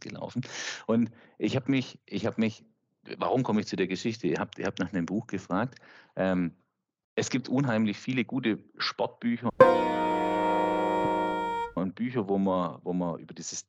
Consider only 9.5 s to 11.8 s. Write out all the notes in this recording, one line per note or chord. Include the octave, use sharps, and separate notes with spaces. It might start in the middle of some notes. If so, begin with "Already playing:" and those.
G#2 F#3 B3 F4 A#4 C5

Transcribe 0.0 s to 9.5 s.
gelaufen. Und ich habe mich, ich habe mich, warum komme ich zu der Geschichte? Ihr habt, ihr habt nach einem Buch gefragt. Ähm, es gibt unheimlich viele gute Sportbücher